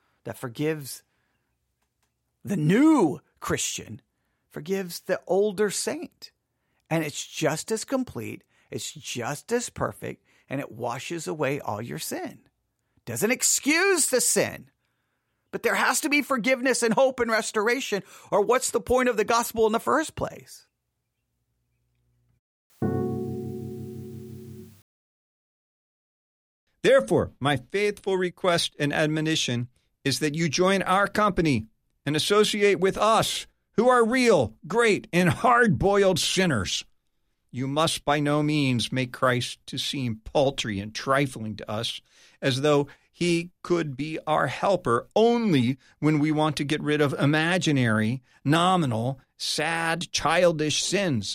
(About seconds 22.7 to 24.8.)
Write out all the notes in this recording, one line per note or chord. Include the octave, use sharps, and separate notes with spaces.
G2 C3 A3 E4 F#4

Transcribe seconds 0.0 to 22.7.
that forgives the new Christian forgives the older saint. And it's just as complete, it's just as perfect, and it washes away all your sin. Doesn't excuse the sin. But there has to be forgiveness and hope and restoration, or what's the point of the gospel in the first place?